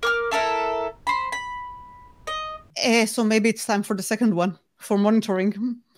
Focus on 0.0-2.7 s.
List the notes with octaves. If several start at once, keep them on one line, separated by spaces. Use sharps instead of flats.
A#4 D6 F6
E4 A4 A#4 E5
C5 B5
B5
D#5